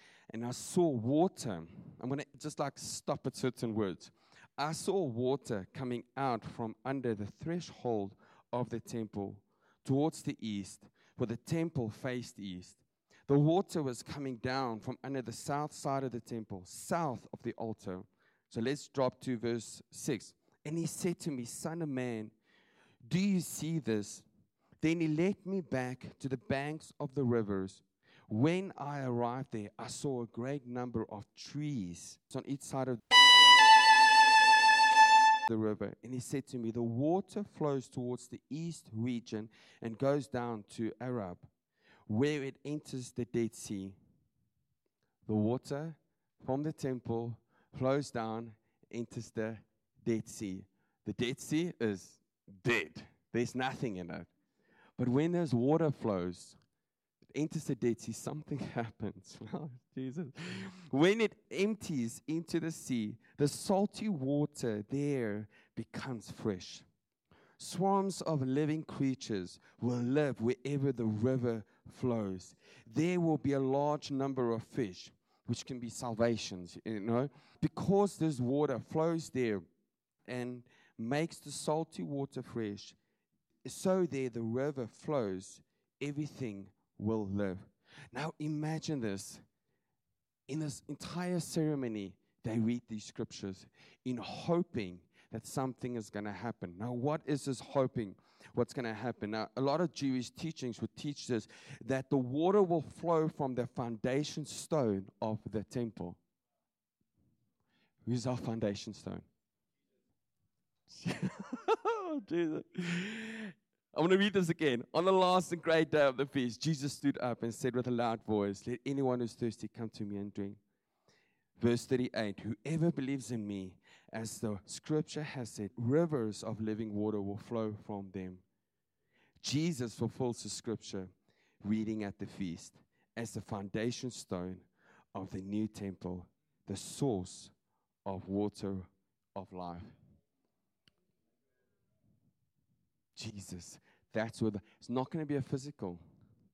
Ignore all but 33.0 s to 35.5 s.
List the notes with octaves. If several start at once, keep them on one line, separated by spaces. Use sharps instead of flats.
B5
A5
A5